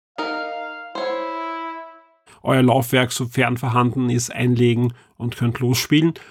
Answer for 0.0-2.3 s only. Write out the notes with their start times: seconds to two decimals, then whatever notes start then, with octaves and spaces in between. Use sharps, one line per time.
0.18 D#4 A#4 F5
0.95 E4 C5 C#5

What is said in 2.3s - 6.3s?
euer Laufwerk, sofern vorhanden ist, einlegen und könnt losspielen.